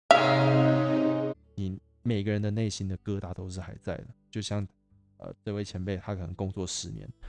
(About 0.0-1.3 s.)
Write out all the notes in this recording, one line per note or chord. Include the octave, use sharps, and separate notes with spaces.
G#2 C3 G#3 C#4 D#4 E5 F5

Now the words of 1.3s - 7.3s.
你每个人的内心的疙瘩都是还在的，就像呃这位前辈，他可能工作十年，